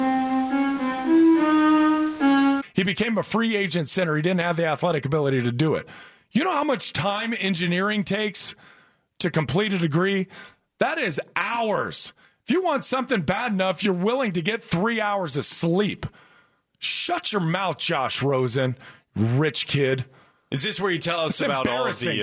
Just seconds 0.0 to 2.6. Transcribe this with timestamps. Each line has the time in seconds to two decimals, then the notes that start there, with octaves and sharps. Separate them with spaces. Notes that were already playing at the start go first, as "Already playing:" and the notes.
Already playing: C4
0.50 C#4
0.79 C4
1.07 E4
1.35 D#4
2.20 C#4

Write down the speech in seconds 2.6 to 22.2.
He became a free agent center. He didn't have the athletic ability to do it. You know how much time engineering takes to complete a degree? That is hours. If you want something bad enough, you're willing to get three hours of sleep. Shut your mouth, Josh Rosen, rich kid. Is this where you tell us It's about all of the?